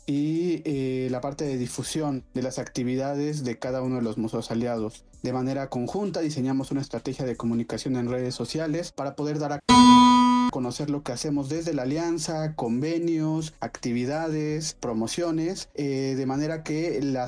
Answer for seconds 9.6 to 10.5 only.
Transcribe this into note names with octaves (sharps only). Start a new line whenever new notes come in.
B3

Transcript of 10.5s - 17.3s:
conocer lo que hacemos desde la alianza, convenios, actividades, promociones, eh, de manera que la